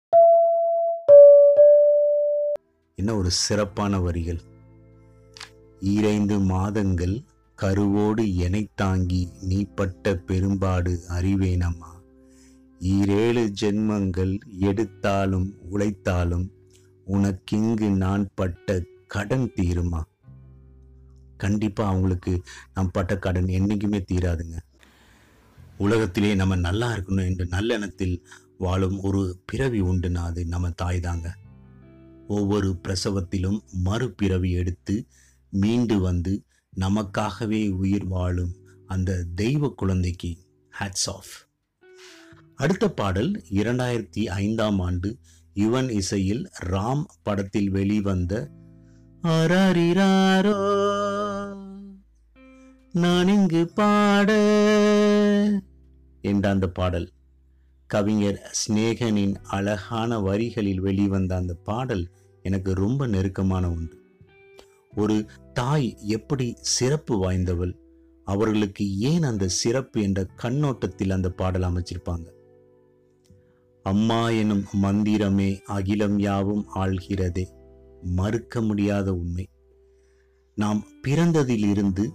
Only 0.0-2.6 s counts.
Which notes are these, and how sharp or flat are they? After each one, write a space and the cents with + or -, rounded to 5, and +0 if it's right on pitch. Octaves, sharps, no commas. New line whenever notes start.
E5 +35
D5 -40
D5 +0